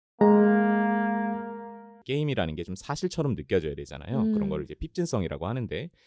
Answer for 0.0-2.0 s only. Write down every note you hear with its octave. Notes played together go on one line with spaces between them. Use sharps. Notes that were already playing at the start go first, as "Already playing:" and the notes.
G#3 A#3 A#5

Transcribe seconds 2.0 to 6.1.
게임이라는 게좀 사실처럼 느껴져야 되잖아요. 음. 그런 걸 이제 핍진성이라고 하는데